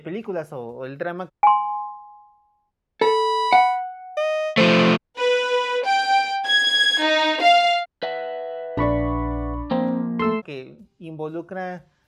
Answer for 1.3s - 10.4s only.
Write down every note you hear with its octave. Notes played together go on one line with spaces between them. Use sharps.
G#5 C6
A4 B5
F#5
D#5
F3 A3 C5
B4
G5
G#6
D#4
F5
B4 E5 F#5
A#1 D4 D5 B5 C#6
F3 A#3 C4
A3 A4 C6 E6